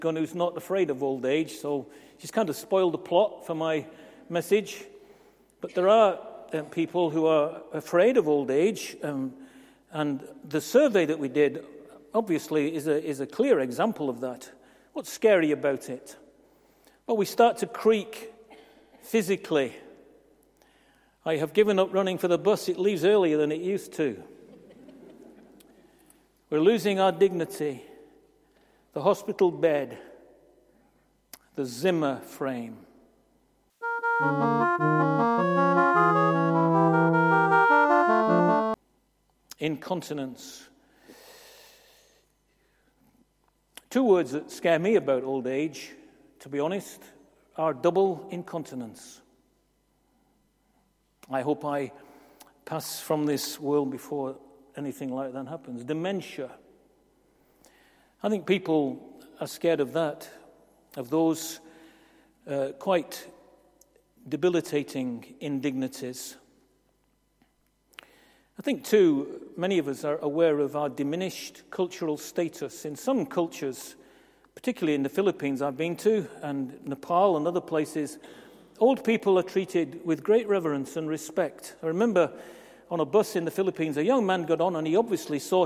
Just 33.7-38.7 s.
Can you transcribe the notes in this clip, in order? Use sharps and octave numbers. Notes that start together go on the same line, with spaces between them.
A#4
A#4
D3 C#4
A#3
F4
D#3 F4
C#4
A#3
F3 C#5
C#4
F4
E3 G#4
C#5
C#4
E4
G4
A#4
A#4
G4
A#4
D4
F4
A3
F3 D4
A3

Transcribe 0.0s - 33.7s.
Gunn, who's not afraid of old age. So she's kind of spoiled the plot for my message. But there are uh, people who are afraid of old age. Um, and the survey that we did, obviously, is a, is a clear example of that. What's scary about it? Well, we start to creak physically. I have given up running for the bus, it leaves earlier than it used to. We're losing our dignity, the hospital bed, the Zimmer frame,